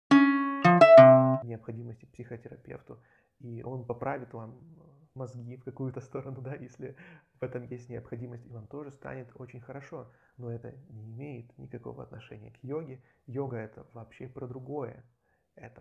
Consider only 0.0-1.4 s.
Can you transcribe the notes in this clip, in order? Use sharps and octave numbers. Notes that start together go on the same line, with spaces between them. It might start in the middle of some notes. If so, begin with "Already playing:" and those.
C#4
F3
E5
C3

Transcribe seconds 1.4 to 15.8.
необходимости к психотерапевту, и он поправит вам мозги в какую-то сторону, да, если в этом есть необходимость, и вам тоже станет очень хорошо. Но это не имеет никакого отношения к йоге. Йога это вообще про другое. Это